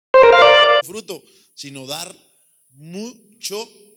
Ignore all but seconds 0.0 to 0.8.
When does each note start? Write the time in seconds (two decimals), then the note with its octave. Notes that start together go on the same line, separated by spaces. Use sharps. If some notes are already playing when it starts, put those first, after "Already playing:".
0.14 C5
0.23 A#4
0.33 F5
0.42 D5